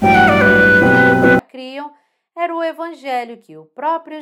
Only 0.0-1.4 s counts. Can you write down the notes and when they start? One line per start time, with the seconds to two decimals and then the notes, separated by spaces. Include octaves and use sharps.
0.02 A1 G2 F#3 G5
0.15 F#5
0.28 D5
0.41 A1 G2 F#3 B4
0.82 B2 F#3 C4 G4
1.21 B2 F#3 C4 G4 B4